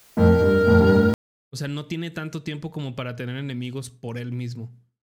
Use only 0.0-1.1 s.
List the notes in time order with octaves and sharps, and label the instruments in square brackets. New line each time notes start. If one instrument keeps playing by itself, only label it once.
[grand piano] F2 A2 [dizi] A#4
[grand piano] G2
F2 A2
G2
A2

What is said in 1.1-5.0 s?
O sea, no tiene tanto tiempo como para tener enemigos por él mismo.